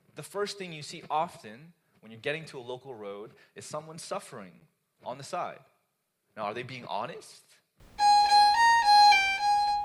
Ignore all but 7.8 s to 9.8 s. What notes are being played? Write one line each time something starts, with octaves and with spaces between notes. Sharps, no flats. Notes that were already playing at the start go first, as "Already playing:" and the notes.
G#5
G#5
A#5
G#5
G5
G#5